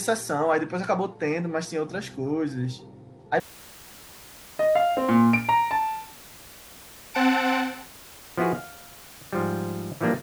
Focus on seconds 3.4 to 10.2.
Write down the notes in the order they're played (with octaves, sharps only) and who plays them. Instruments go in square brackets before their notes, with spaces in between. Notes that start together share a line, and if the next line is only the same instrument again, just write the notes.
[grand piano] D#5
F5
C4
A#2
D7
A#5
A5
[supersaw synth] C4 F#5 A5 D7
[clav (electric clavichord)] F3 B3 E4 F#4 G#4
F5
G#2 F3 G3
E3 F3 G3 A#3 D4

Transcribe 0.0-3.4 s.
sessão, aí depois acabou tendo, mas tinha outras coisas. Aí